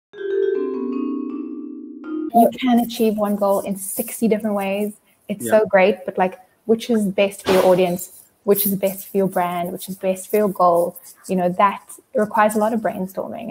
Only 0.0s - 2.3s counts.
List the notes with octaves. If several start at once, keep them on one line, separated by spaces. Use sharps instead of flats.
G#4
F4 G4
G4 A4
F#4 G#4
C4 D4
B3 C#4
C#4 D#4
D4 E4
D#4 F4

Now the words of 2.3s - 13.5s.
You can achieve one goal in 60 different ways. It's yeah. so great, but like, which is best for your audience? Which is best for your brand? Which is best for your goal? You know, that requires a lot of brainstorming.